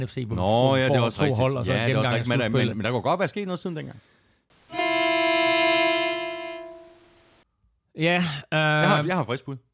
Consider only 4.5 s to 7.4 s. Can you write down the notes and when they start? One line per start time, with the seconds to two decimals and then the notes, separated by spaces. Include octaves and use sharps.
4.74 E4 F4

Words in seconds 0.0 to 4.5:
NFC. Hvor Nå, ja, det er også to rigtigt. hold, og så ja, det er også rigtigt. Men, men, men, der kunne godt være sket noget siden dengang.